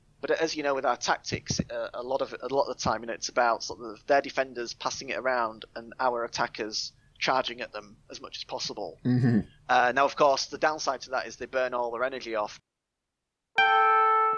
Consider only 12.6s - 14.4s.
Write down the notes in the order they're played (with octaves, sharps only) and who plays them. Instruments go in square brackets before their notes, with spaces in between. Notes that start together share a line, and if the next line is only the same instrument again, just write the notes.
[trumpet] A4 [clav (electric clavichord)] G5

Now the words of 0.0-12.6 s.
But as you know, with our tactics, uh, a lot of a lot of the time, you know, it's about sort of their defenders passing it around and our attackers charging at them as much as possible. Mm-hmm. Uh, now, of course, the downside to that is they burn all their energy off